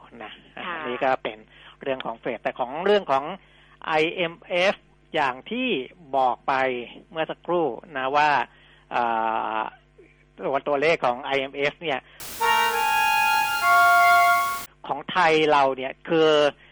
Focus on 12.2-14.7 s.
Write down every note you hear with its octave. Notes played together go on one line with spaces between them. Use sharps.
A3 A#4 A#5
G#5 A5 F6
F5 C#6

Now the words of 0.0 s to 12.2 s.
นะค่ะอันนี้ก็เป็นเรื่องของเฟดแต่ของเรื่องของ IMF อย่างที่บอกไปเมื่อสักครู่นะว่าอ่า ตัวตัวเลขของ IMF เนี่ย